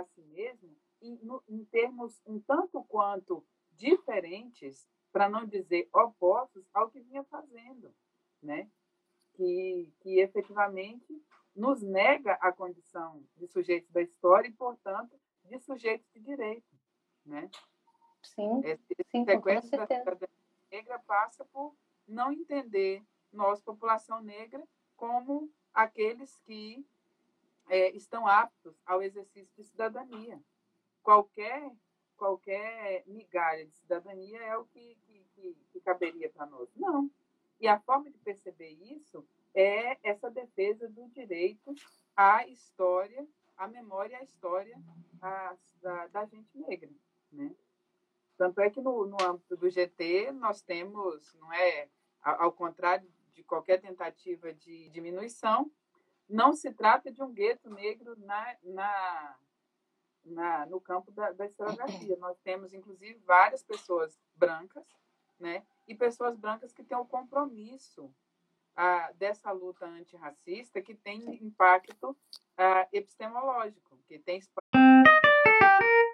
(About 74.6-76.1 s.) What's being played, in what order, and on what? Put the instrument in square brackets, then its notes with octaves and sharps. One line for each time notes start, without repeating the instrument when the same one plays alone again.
[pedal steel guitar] C4
D#5
D5
A4
G4
A#4